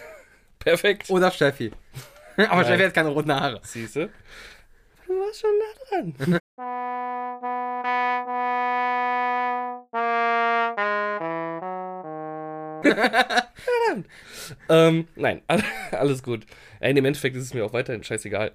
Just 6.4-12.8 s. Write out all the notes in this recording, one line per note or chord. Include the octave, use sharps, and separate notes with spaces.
B3
B3
B3
B3
A#3
G#3
E3
F#3
D#3